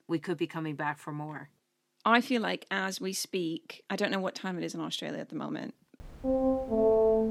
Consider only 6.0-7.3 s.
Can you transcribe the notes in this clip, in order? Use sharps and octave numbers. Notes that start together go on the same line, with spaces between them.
C4
A3